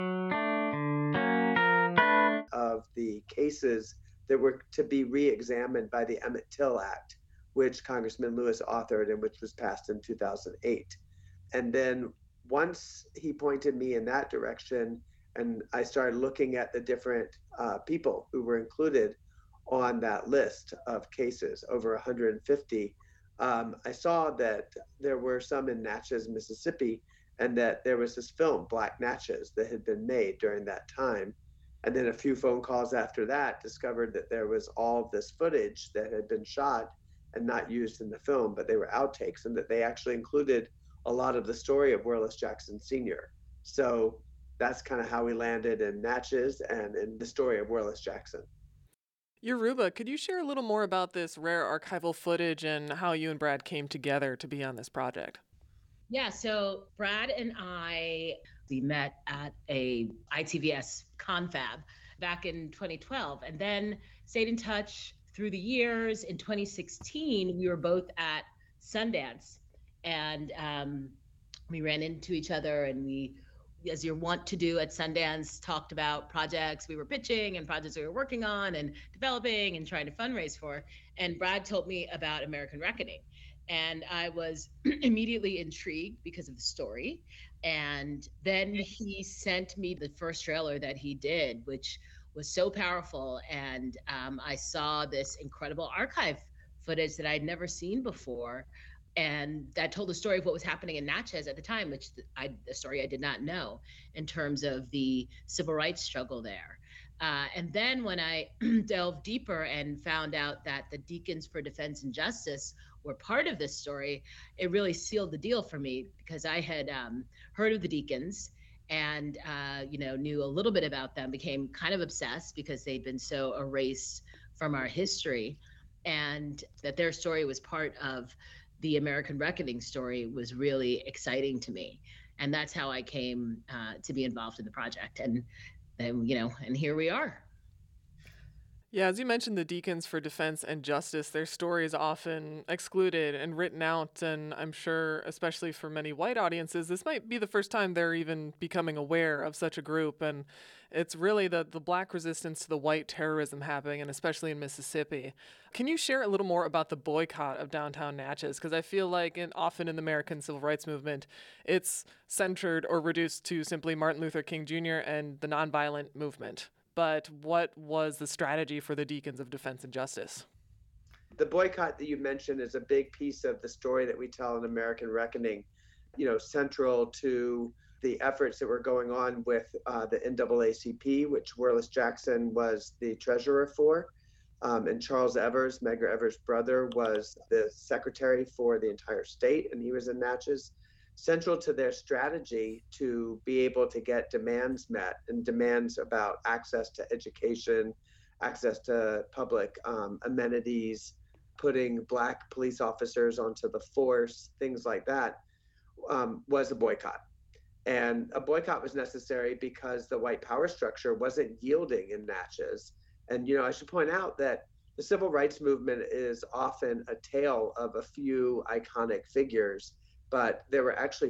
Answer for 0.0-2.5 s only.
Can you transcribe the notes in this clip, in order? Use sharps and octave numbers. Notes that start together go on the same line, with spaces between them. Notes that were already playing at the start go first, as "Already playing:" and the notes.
Already playing: F#3
A3 D4
D3
F#3 A#3 C#4
F3 A#4
A3 D4 B4